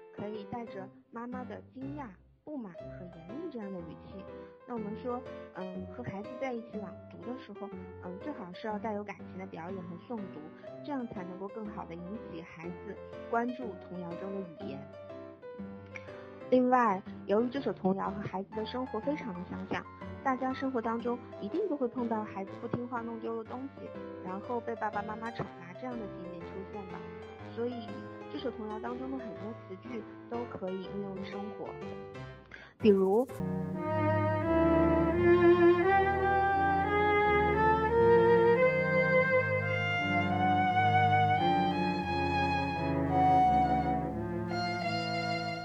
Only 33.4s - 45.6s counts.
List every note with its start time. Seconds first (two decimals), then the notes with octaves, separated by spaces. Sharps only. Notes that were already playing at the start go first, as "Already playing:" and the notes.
Already playing: F#2 D#3
33.76 G#2 F3 D#4
34.46 D#2 D3 F3 E4
35.15 A2 F3 F4
35.84 E2 B2 G4
36.18 G4
36.53 F2 D3 F3
36.88 G#4
37.23 D#2 C#3 F3
37.57 A4
37.92 A2 F3 A#4
38.61 F#2 D#3 C5
39.30 G#2 D#3
39.64 F5
39.99 G2 D3 F3
40.34 F#5
40.68 G#2 D#3
41.37 F#2 D3 F3 G5
41.72 G#5
42.07 F2 C#3 F3 G#5
42.76 F2 C#3 E3
43.11 F#5
43.45 D2 C#3 E3
44.14 A2 F3
44.49 F5
44.84 A2 E3 F5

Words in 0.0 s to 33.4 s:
可以带着妈妈的惊讶、不满和严厉这样的语气。那我们说，嗯，和孩子在一起朗读的时候，嗯，最好是要带有感情的表演和诵读，这样才能够更好的引起孩子关注童谣中的语言。另外，由于这首童谣和孩子的生活非常的相像，大家生活当中一定都会碰到孩子不听话弄丢了东西，然后被爸爸妈妈惩罚这样的情景出现吧。所以，这首童谣当中的很多词句都可以应用于生活。比如，